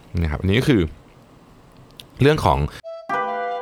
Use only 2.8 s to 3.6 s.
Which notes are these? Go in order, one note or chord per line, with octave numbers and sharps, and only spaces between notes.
E5
G4 B4 F5
F5